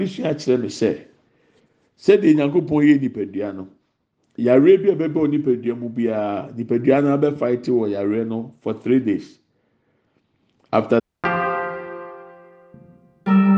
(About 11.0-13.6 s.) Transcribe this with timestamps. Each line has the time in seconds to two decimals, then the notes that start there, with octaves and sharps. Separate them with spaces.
11.24 F3 G4 C5
13.26 G3 A#4 E6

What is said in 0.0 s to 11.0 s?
de sua akyerɛ mi sɛ sɛdeɛ nyankopɔn yɛ nipadua no yare bi a ɛbɛbɛ wɔ nipadua mu biara nipadua no abɛfa ti wɔ yare no for three days. After